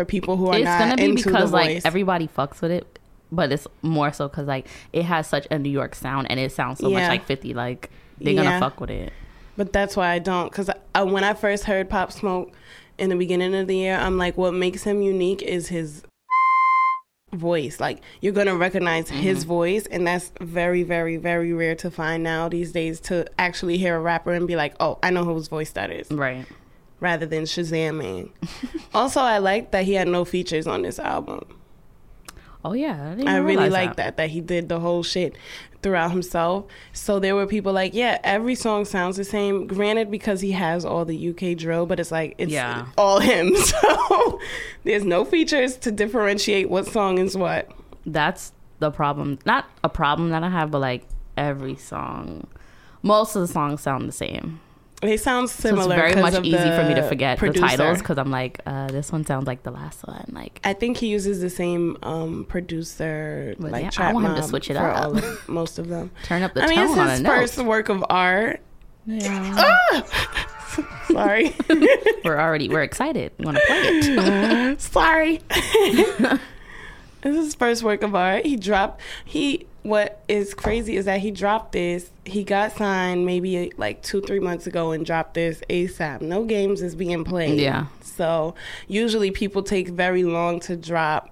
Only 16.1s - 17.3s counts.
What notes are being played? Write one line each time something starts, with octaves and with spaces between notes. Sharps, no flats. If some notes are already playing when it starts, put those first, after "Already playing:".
C6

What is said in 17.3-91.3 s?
voice. Like, you're going to recognize Mm-hmm. his voice. And that's very, very, very rare to find now these days to actually hear a rapper and be like, oh, I know whose voice that is. Right. Rather than Shazamming. also, I like that he had no features on this album. Oh yeah, I, I really like that. that he did the whole shit throughout himself. So there were people like, yeah, every song sounds the same. Granted, because he has all the UK drill, but it's like it's Yeah. all him. So there's no features to differentiate what song is what. That's the problem. Not a problem that I have, but like every song, most of the songs sound the same. They sound So similar. it's very much easy for me to forget producer. the titles because I'm like, uh, this one sounds like the last one. Like, I think he uses the same um, producer, like yeah, I want him to switch it up. of, most of them. turn up the I mean, tone it's on a his note. first work of art. Yeah. Sorry. we're already we're excited. We want to play it. Sorry. This is his first work of art. He dropped he what is crazy is that he dropped this. He got signed maybe like two, three months ago and dropped this ASAP. No games is being played. Yeah. So usually people take very long to drop